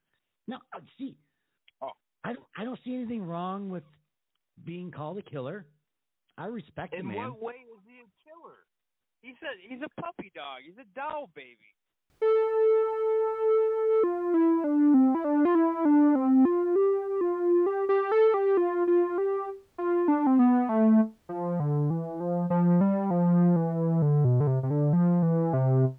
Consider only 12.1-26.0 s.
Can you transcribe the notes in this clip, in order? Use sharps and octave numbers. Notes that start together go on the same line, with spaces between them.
A4
F4
E4
D4
C4
E4
D4
F4
E4
D4
C4
F4
G4
F4
G4
G4
A4
G4
F4
F4
G4
F4
D4
C4
B3
A3
F3
D3
E3
F3
F3
G3
F3
E3
D3
B2
D3
C3
C3
D3
F3
E3
C3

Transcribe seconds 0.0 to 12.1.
Now, see, Oh. I don't, I don't see anything wrong with being called a killer. I respect the In man. what way is he a killer? He said he's a puppy dog. He's a doll baby.